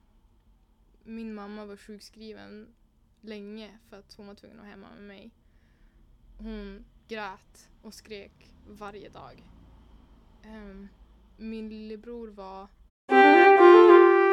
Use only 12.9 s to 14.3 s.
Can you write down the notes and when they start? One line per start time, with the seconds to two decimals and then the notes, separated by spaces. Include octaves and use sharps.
13.10 C4 G4
13.23 D4
13.35 F4
13.46 G4
13.58 F4 G4
13.74 A4
13.90 G4